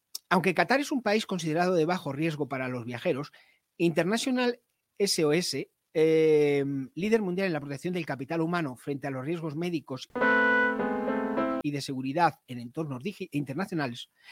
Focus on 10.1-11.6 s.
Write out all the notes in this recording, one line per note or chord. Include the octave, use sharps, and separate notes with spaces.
B3
A3 C4 B4
G#3 B3
A3 C4
C4 E4